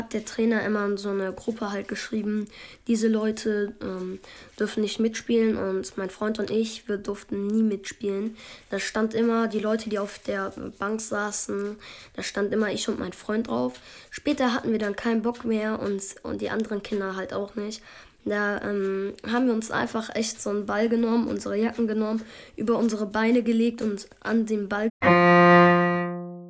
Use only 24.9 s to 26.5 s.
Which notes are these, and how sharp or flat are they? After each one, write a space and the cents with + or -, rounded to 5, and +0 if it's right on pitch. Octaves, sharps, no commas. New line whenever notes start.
F3 +5